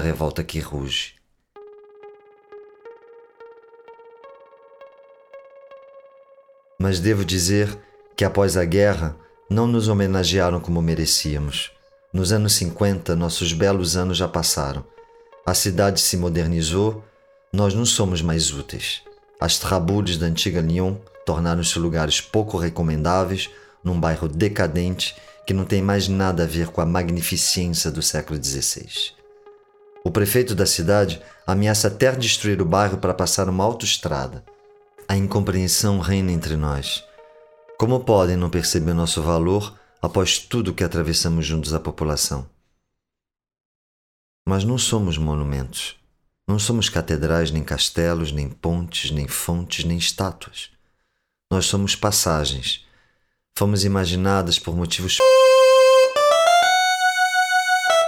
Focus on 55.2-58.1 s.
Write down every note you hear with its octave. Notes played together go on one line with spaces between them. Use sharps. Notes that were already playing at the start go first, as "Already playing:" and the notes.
Already playing: C5
D5
E5
F5
F#5
E5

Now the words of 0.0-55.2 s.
a revolta que ruge. Mas devo dizer que após a guerra não nos homenagearam como merecíamos. Nos anos 50, nossos belos anos já passaram a cidade se modernizou, nós não somos mais úteis. As trabudes da antiga Lyon tornaram-se lugares pouco recomendáveis num bairro decadente que não tem mais nada a ver com a magnificência do século XVI. O prefeito da cidade ameaça até destruir o bairro para passar uma autoestrada. A incompreensão reina entre nós. Como podem não perceber nosso valor após tudo que atravessamos juntos a população? Mas não somos monumentos. Não somos catedrais, nem castelos, nem pontes, nem fontes, nem estátuas. Nós somos passagens. Fomos imaginadas por motivos